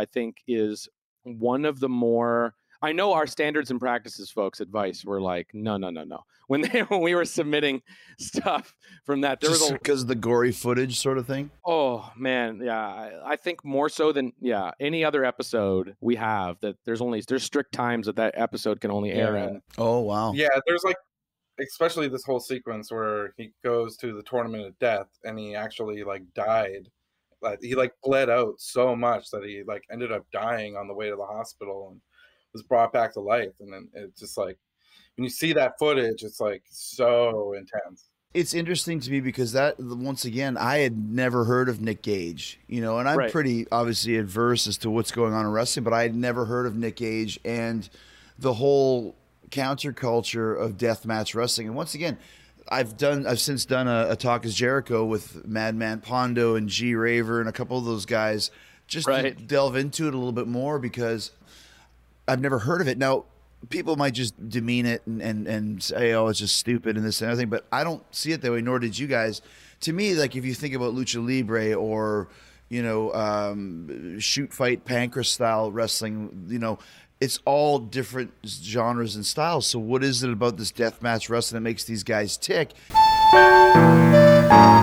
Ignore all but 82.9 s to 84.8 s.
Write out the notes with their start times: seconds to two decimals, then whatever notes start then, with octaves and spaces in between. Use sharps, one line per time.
82.95 A5
83.33 F#4 D5 G6
83.75 A#2 E3
84.12 D5
84.50 F#2 A2 G#5 A#5